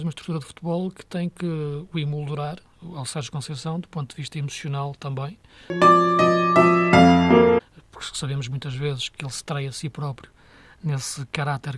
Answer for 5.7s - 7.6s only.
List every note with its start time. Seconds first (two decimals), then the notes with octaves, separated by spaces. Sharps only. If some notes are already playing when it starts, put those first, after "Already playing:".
Already playing: F3 C#5
5.82 F3 D5
6.19 F3 D#5
6.56 F3 E5
6.93 F2 F5
7.30 A#3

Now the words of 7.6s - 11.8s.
porque sabemos muitas vezes que ele se trai a si próprio nesse caráter